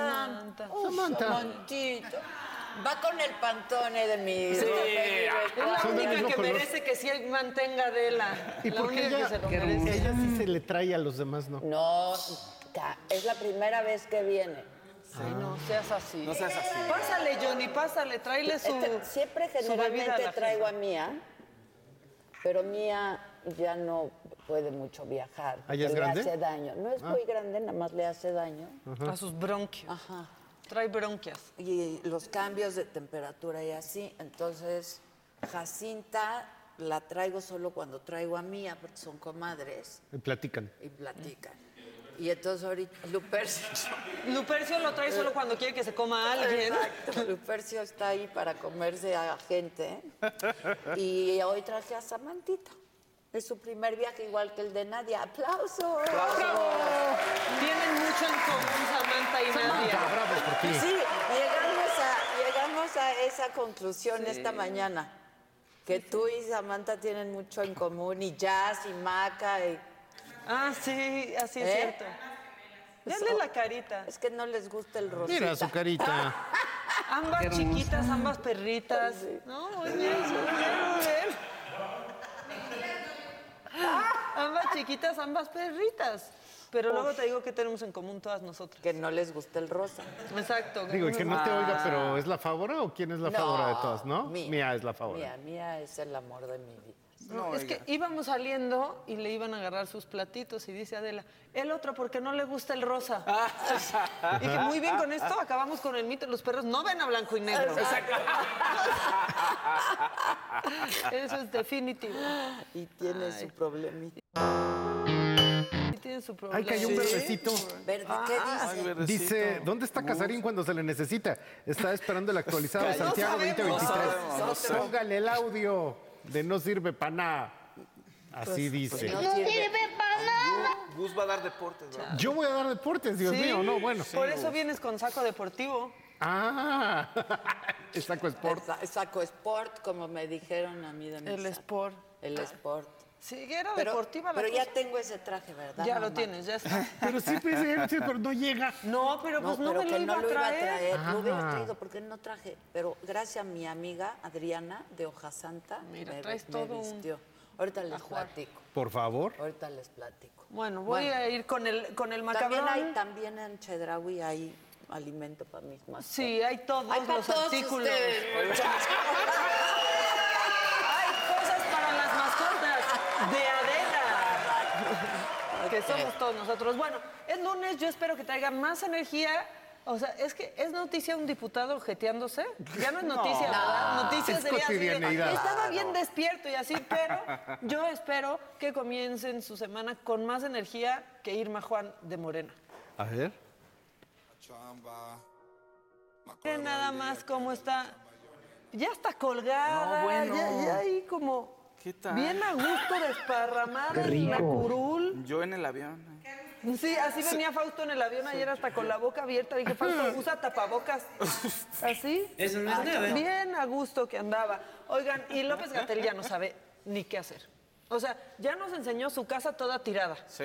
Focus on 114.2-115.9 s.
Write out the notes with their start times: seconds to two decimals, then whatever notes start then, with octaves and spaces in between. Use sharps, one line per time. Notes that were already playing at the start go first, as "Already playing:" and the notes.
114.36 F2 E3 F3
114.83 G#4
115.08 D#3
115.38 C5 F#7
115.73 F2 D3